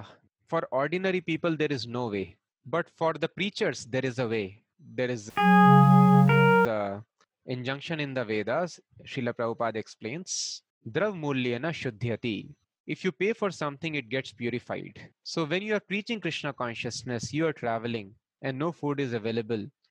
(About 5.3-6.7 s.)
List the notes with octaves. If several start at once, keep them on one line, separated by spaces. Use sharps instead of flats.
F#3 G#4
C#3
F#3
C#3
F#3 A#4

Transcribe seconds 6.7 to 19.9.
a injunction in the vedas Srila Prabhupada explains drav mulyana shuddhyati. If you pay for something it gets purified. So when you are preaching krishna consciousness you are traveling and no food is available